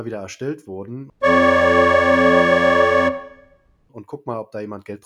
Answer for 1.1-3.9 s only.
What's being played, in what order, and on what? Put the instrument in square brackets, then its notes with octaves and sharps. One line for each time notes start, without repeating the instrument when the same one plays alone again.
[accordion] F2 C#5 D5 C#6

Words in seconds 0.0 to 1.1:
wieder erstellt wurden